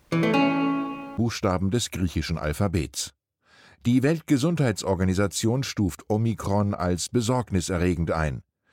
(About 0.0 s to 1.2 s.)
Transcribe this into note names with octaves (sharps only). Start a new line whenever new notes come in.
E3
A3
C#4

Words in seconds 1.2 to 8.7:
Buchstaben des griechischen Alphabets. Die Weltgesundheitsorganisation stuft Omikron als besorgniserregend ein.